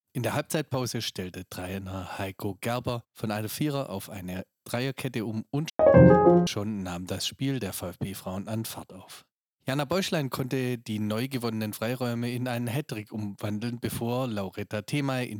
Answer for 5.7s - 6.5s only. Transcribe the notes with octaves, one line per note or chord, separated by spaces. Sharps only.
D#5
C#5
F2 C3 D#3 F#3 C5
G#4
F3 C5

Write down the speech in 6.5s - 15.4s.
schon nahm das Spiel der VfB-Frauen an Fahrt auf. Jana Beuschlein konnte die neu gewonnenen Freiräume in einen Hattrick umwandeln, bevor Lauretta Themay in